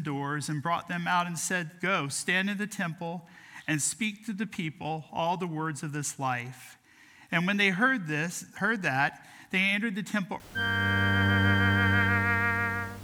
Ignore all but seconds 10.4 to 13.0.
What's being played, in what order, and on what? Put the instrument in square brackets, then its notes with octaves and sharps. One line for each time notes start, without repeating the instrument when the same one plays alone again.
[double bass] G2 [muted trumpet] A#3 [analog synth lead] G6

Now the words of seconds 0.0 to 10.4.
doors and brought them out and said, Go, stand in the temple and speak to the people all the words of this life. And when they heard this, heard that, they entered the temple